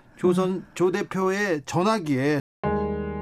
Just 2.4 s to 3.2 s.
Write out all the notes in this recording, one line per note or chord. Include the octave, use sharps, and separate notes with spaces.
D#2 D#3 G3 G#3